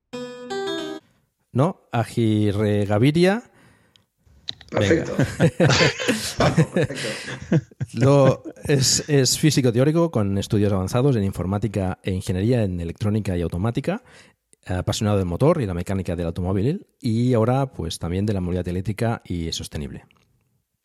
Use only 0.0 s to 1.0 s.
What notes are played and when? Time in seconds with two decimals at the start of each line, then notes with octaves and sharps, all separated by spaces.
0.13 B3
0.50 G4
0.67 E4
0.78 D#4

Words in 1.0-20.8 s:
¿no? Agirregaviria. Perfecto. Lo, es, es, físico teórico con estudios avanzados en informática e ingeniería en electrónica y automática, apasionado del motor y la mecánica del automóvil y ahora pues también de la movilidad eléctrica y sostenible.